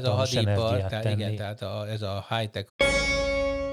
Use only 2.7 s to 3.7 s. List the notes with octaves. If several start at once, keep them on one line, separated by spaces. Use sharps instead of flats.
D1 G#1 C#4 C#5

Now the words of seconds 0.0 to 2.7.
a hadipar, tehát igen, tehát a, ez a high-tech